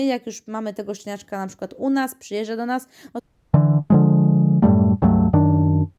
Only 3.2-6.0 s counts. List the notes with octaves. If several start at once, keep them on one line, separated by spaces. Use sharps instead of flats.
D3 E3
D3 F3 G#3
F#2 A2 G3 A3
C#2 G2 F#3 A3
F#2 D#3 D4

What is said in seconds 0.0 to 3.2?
jak już mamy tego szczeniaczka na przykład u nas, przyjeżdża do nas, no